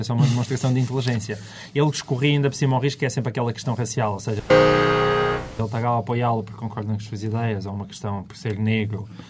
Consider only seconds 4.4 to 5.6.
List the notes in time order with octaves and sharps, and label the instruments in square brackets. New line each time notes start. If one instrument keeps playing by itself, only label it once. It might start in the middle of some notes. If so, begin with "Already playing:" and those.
[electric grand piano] B1 D#3 [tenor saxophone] G#4 [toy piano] C5